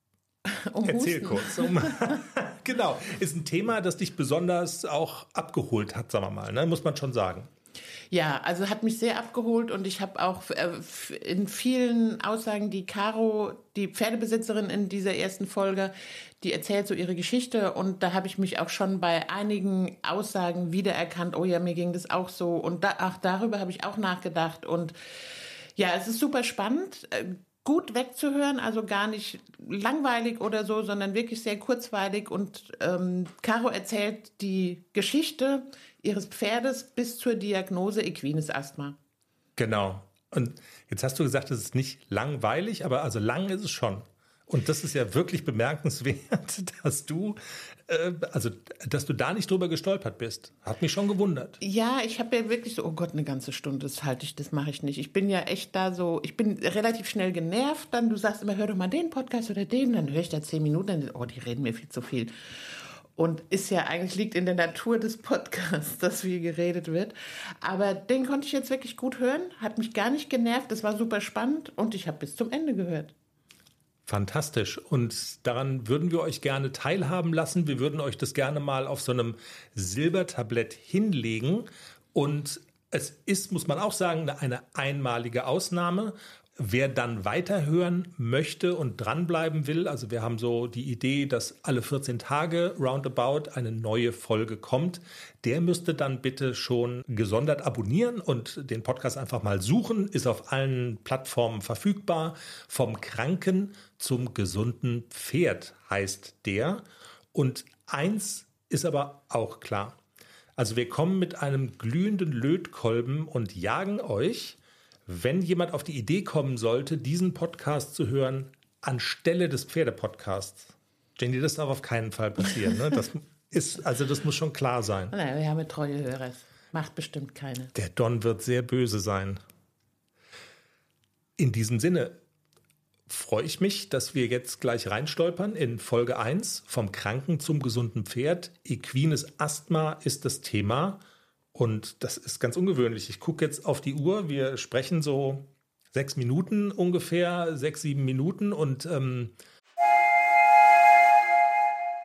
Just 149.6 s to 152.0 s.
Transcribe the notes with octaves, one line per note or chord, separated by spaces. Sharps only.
F5 G#5